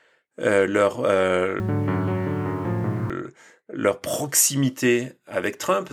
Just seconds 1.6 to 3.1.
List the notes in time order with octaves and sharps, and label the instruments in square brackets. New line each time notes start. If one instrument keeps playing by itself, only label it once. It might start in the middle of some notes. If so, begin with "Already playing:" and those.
Already playing: [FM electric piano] G#2 [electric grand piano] F#3
[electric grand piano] D3
F#2
F#3
D3
F#2
[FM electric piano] A2 [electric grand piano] F3
[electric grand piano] G#2 [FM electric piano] B2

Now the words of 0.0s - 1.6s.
euh, leur